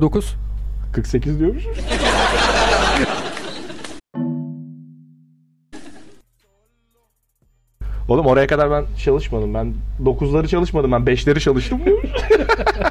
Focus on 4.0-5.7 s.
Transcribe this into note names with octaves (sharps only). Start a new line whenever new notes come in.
D#3 E3 G#3 B3 E4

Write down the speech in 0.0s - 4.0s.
9. 48 diyormuş.